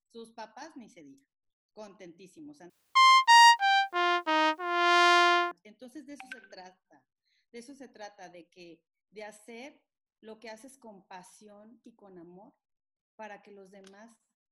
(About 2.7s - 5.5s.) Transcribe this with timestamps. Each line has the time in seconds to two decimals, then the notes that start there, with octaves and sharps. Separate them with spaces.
2.96 C6
3.28 A#5
3.61 G5
3.94 F4
4.27 D#4
4.60 F4